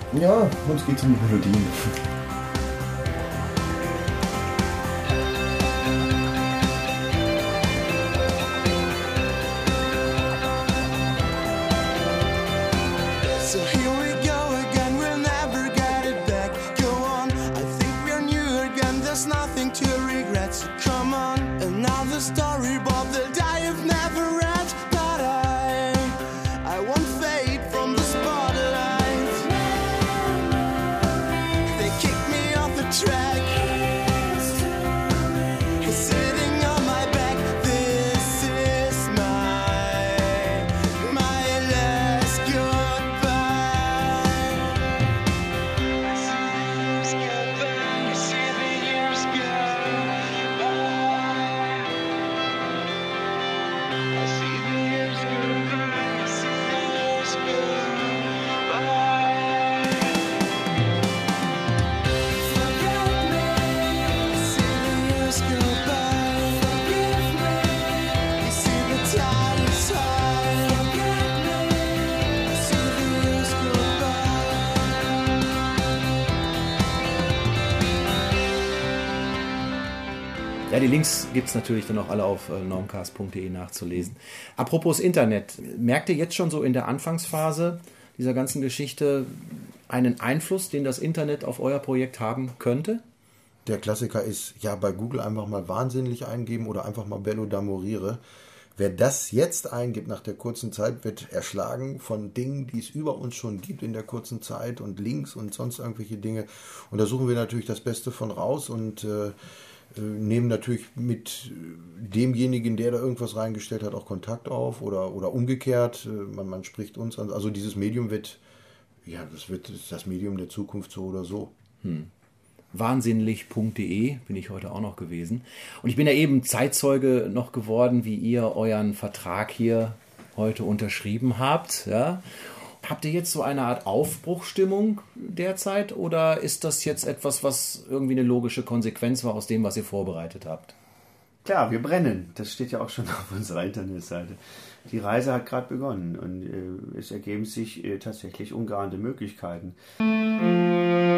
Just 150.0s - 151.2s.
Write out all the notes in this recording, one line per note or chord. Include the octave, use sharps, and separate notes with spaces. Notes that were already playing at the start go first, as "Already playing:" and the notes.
Already playing: A3
F3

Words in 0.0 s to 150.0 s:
ja, uns geht es um die Melodien. Die Links gibt es natürlich dann auch alle auf äh, normcast.de nachzulesen. Apropos Internet, merkt ihr jetzt schon so in der Anfangsphase dieser ganzen Geschichte einen Einfluss, den das Internet auf euer Projekt haben könnte? Der Klassiker ist, ja, bei Google einfach mal wahnsinnig eingeben oder einfach mal Bello Damorire. Wer das jetzt eingibt nach der kurzen Zeit, wird erschlagen von Dingen, die es über uns schon gibt in der kurzen Zeit und Links und sonst irgendwelche Dinge. Und da suchen wir natürlich das Beste von raus und Äh, nehmen natürlich mit äh, demjenigen, der da irgendwas reingestellt hat, auch Kontakt auf oder, oder umgekehrt. Äh, man, man spricht uns an. Also dieses Medium wird, ja, das wird das Medium der Zukunft so oder so. Hm. Wahnsinnlich.de bin ich heute auch noch gewesen. Und ich bin ja eben Zeitzeuge noch geworden, wie ihr euren Vertrag hier heute unterschrieben habt. Ja? Habt ihr jetzt so eine Art Aufbruchstimmung derzeit oder ist das jetzt etwas, was irgendwie eine logische Konsequenz war aus dem, was ihr vorbereitet habt? Klar, wir brennen. Das steht ja auch schon auf unserer Internetseite. Die Reise hat gerade begonnen und äh, es ergeben sich äh, tatsächlich ungeahnte Möglichkeiten.